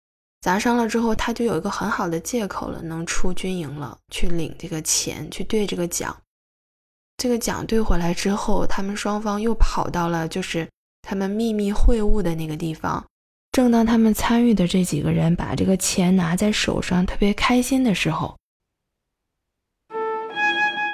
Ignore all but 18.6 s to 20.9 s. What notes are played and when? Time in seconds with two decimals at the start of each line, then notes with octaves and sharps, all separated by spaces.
19.92 A4
20.33 G#5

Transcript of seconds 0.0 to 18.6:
砸伤了之后，他就有一个很好的借口了，能出军营了，去领这个钱，去兑这个奖。这个奖兑回来之后，他们双方又跑到了就是他们秘密会晤的那个地方。正当他们参与的这几个人把这个钱拿在手上，特别开心的时候，